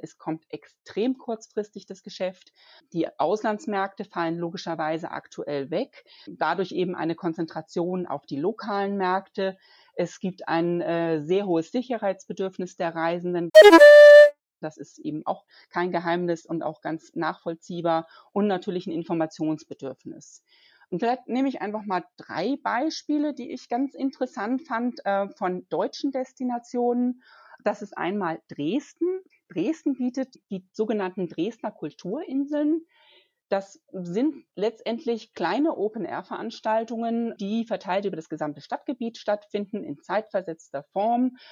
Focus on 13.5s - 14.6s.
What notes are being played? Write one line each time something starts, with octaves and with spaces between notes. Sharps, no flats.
D#5
G#4
E4
D5